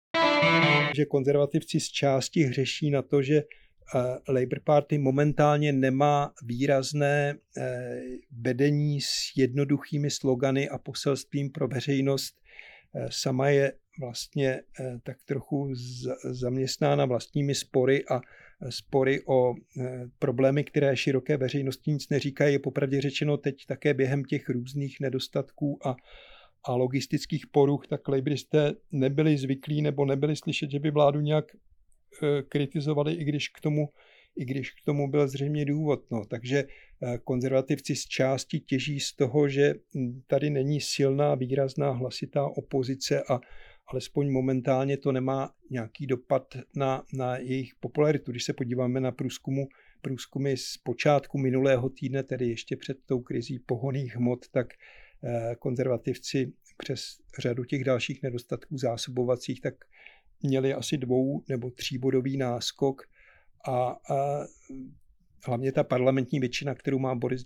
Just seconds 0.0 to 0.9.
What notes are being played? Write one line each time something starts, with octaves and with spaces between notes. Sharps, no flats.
E4
D4
E3
D3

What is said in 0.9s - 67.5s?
že konzervativci z části hřeší na to, že eh, Labour Party momentálně nemá výrazné eh, vedení s jednoduchými slogany a poselstvím pro veřejnost. Eh, sama je vlastně tak trochu zaměstnána vlastními spory a spory o eh, problémy, které široké veřejnosti nic neříkají, je popravdě řečeno teď také během těch různých nedostatků a, a logistických poruch, tak lejbristé nebyli zvyklí nebo nebyli slyšet, že by vládu nějak eh, kritizovali, i když k tomu i když k tomu byl zřejmě důvod. No, takže eh, konzervativci z části těží z toho, že hm, tady není silná, výrazná, hlasitá opozice a alespoň momentálně to nemá nějaký dopad na, na jejich popularitu. Když se podíváme na průzkumu, průzkumy z počátku minulého týdne, tedy ještě před tou krizí pohoných hmot, tak eh, konzervativci přes řadu těch dalších nedostatků zásobovacích, tak měli asi dvou nebo tříbodový náskok a, a hlavně ta parlamentní většina, kterou má Boris